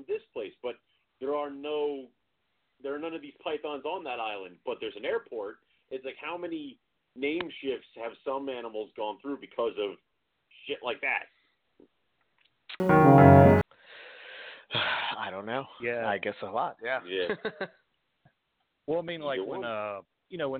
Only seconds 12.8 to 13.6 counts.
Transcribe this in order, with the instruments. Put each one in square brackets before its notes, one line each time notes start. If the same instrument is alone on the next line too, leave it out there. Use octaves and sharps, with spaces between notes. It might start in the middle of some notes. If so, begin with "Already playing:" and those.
Already playing: [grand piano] F#3
D#3
[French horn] C#3
[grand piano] F#2
G#3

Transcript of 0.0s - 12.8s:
this place, but there are no, there are none of these pythons on that island. But there's an airport. It's like how many name shifts have some animals gone through because of shit like that?